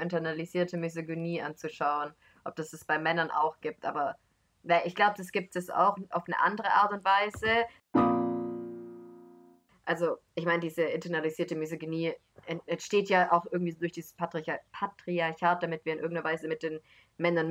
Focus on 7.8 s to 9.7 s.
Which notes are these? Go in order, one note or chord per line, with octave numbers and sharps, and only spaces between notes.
F2 A#2 B5 D6 D#6